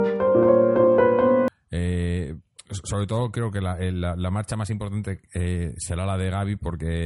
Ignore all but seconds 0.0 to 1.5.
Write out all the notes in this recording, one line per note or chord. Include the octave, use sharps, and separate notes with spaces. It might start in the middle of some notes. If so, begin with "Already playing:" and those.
Already playing: G3 A#4
C5
A#2
C5
C#5
A#2 C5
B4
B3 C5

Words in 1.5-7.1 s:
Eh, sobre todo creo que la, la, marcha más importante eh, será la de Gaby porque